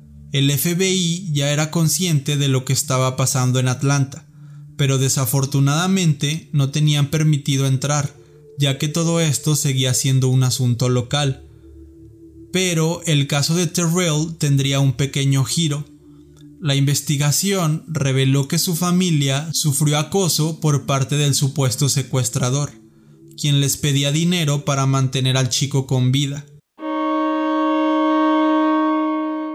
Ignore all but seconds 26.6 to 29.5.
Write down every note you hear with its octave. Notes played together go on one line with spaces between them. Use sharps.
D#4 C#5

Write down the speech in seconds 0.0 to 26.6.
el FBI ya era consciente de lo que estaba pasando en Atlanta, pero desafortunadamente no tenían permitido entrar, ya que todo esto seguía siendo un asunto local. Pero el caso de Terrell tendría un pequeño giro. La investigación reveló que su familia sufrió acoso por parte del supuesto secuestrador, quien les pedía dinero para mantener al chico con vida.